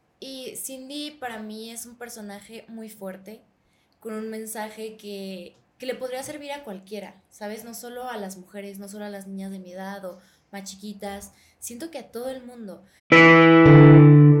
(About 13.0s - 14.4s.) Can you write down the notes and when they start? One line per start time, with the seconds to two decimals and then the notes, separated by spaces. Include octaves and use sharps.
13.12 E4 B4
13.66 D3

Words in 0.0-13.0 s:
y Cindy para mí es un personaje muy fuerte, con un mensaje que, que le podría servir a cualquiera, ¿sabes? No solo a las mujeres, no solo a las niñas de mi edad o más chiquitas, siento que a todo el mundo.